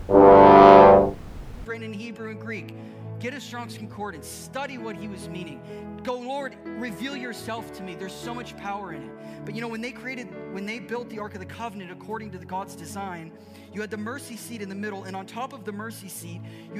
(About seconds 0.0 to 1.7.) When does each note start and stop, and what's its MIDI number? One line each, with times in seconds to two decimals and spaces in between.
0.11 1.05 38
0.11 1.05 43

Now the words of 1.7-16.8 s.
written in Hebrew and Greek. Get a Strong's Concordance. Study what he was meaning. Go, Lord, reveal yourself to me. There's so much power in it. But you know, when they created, when they built the Ark of the Covenant according to the God's design, you had the mercy seat in the middle, and on top of the mercy seat, you